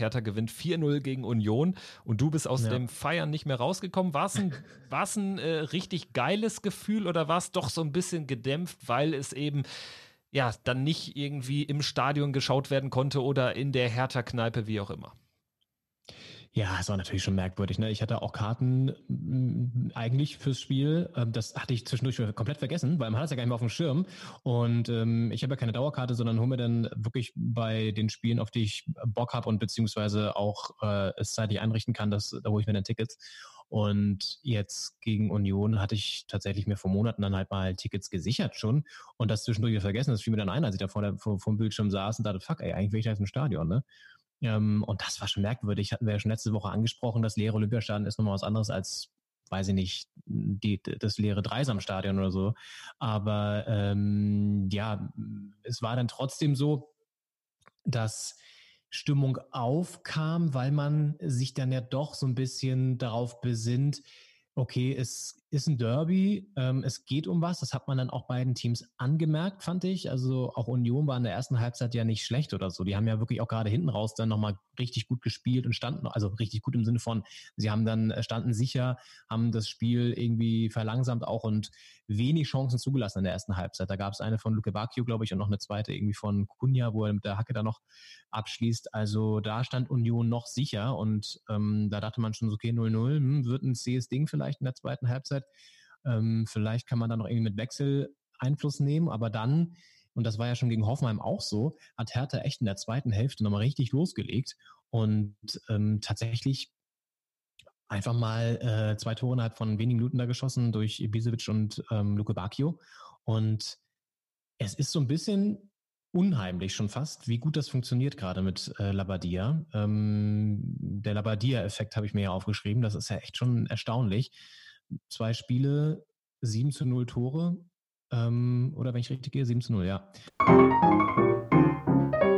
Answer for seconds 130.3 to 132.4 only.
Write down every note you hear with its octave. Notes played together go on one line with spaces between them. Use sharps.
C#6
F2 C3 G3 C6
C#6
A#5
G#2 F3 G#5
C6
C#6
C6
C2 A#2 G3 C#6
D#2 C#3 F3 C6
C#2 C#3 F3
D#5
G3 C#5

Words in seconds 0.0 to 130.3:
Hertha gewinnt 4-0 gegen Union. Und du bist aus Ja. dem Feiern nicht mehr rausgekommen. War es ein, war's ein äh, richtig geiles Gefühl oder war es doch so ein bisschen gedämpft, weil es eben ja, dann nicht irgendwie im Stadion geschaut werden konnte oder in der Hertha-Kneipe, wie auch immer. Ja, es war natürlich schon merkwürdig. Ne? Ich hatte auch Karten mm, eigentlich fürs Spiel. Ähm, das hatte ich zwischendurch komplett vergessen, weil man hat es ja gar nicht mehr auf dem Schirm. Und ähm, ich habe ja keine Dauerkarte, sondern hole mir dann wirklich bei den Spielen, auf die ich Bock habe und beziehungsweise auch äh, es zeitlich einrichten kann, dass, da hole ich mir dann Tickets. Und jetzt gegen Union hatte ich tatsächlich mir vor Monaten dann halt mal Tickets gesichert schon und das zwischendurch vergessen. Das fiel mir dann ein, als ich da vor, der, vor, vor dem Bildschirm saß und dachte, fuck, ey, eigentlich will ich da jetzt im Stadion, ne? Ähm, und das war schon merkwürdig. Hatten wir ja schon letzte Woche angesprochen, das leere Olympiastadion ist nochmal was anderes als, weiß ich nicht, die, das leere Dreisamstadion oder so. Aber ähm, ja, es war dann trotzdem so, dass Stimmung aufkam, weil man sich dann ja doch so ein bisschen darauf besinnt, okay, es ist ein Derby. Ähm, es geht um was. Das hat man dann auch beiden Teams angemerkt, fand ich. Also auch Union war in der ersten Halbzeit ja nicht schlecht oder so. Die haben ja wirklich auch gerade hinten raus dann nochmal richtig gut gespielt und standen, also richtig gut im Sinne von, sie haben dann äh, standen sicher, haben das Spiel irgendwie verlangsamt auch und wenig Chancen zugelassen in der ersten Halbzeit. Da gab es eine von Luke Bacchio, glaube ich, und noch eine zweite irgendwie von Kunja, wo er mit der Hacke da noch abschließt. Also da stand Union noch sicher und ähm, da dachte man schon so, okay, 0-0, hm, wird ein zähes Ding vielleicht in der zweiten Halbzeit. Ähm, vielleicht kann man da noch irgendwie mit Wechsel Einfluss nehmen, aber dann, und das war ja schon gegen Hoffenheim auch so, hat Hertha echt in der zweiten Hälfte nochmal richtig losgelegt und ähm, tatsächlich einfach mal äh, zwei Tore innerhalb von wenigen Minuten da geschossen durch Ibisevic und ähm, Luke Bacchio. Und es ist so ein bisschen unheimlich schon fast, wie gut das funktioniert gerade mit äh, Labadia. Ähm, der Labadia-Effekt habe ich mir ja aufgeschrieben. Das ist ja echt schon erstaunlich. Zwei Spiele, sieben zu null Tore. Ähm, oder wenn ich richtig gehe, sieben zu null, ja.